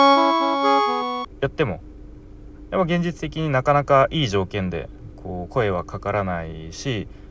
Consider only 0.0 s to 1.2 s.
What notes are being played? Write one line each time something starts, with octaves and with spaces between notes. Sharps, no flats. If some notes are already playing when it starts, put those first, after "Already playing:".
Already playing: C#4 C#6
E4
C#4
G#4
B3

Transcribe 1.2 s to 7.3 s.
やってもやっぱ現実的になかなかいい条件でこう声はかからないし